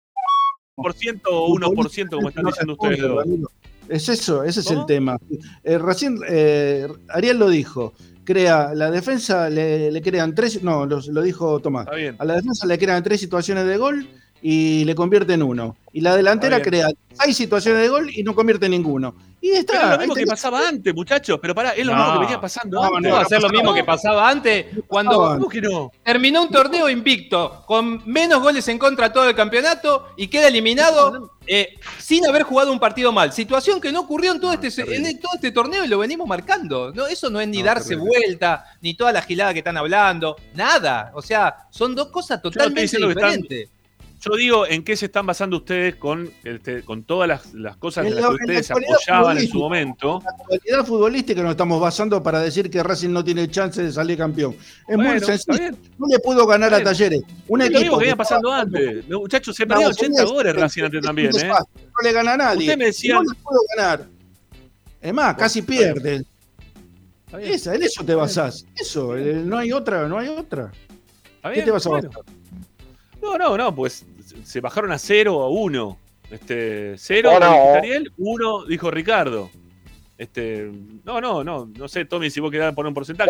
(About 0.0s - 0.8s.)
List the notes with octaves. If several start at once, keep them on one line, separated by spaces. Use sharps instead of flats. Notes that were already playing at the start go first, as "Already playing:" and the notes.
G5
F#5
C#6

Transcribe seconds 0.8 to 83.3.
0% o 1% como están diciendo ustedes dos. Es eso, ese es el tema. Eh, recién eh, Ariel lo dijo. Crea, la defensa le, le crean tres, no, lo, lo dijo Tomás. A la defensa le crean tres situaciones de gol y le convierte en uno. Y la delantera crea seis situaciones de gol y no convierte en ninguno. Y está. Pero es lo mismo que pasaba antes, muchachos. Pero pará, es lo No. mismo que venía pasando No, antes. No va a ser lo mismo que pasaba antes cuando terminó un torneo invicto con menos goles en contra todo el campeonato y queda eliminado eh, sin haber jugado un partido mal. Situación que no ocurrió en todo, este, en todo este torneo y lo venimos marcando. No, eso no es ni No, darse terrible. vuelta, ni toda la gilada que están hablando, nada. O sea, son dos cosas totalmente diferentes. Yo digo, ¿en qué se están basando ustedes con, este, con todas las, las cosas En en las la- que en ustedes apoyaban en su momento? La actualidad futbolística nos estamos basando para decir que Racing no tiene chance de salir campeón. Es muy Bueno, sencillo. No le pudo ganar a. Talleres. Un equipo mismo que venía pasando antes. Muchachos, se perdió es 80 un goles Racing antes también, ¿eh? No le gana a nadie. Usted me decía- No le pudo ganar. Es más, casi pierde. Esa, en eso te basás. Eso, eh, no hay otra, no hay otra. ¿Qué te vas a bueno. basar? No, no, no, pues se bajaron a 0 o 1. Este, 0 No, no. Ariel, 1 dijo Ricardo. Este, no, no, no, no sé, Tommy, si vos querés poner un porcentaje.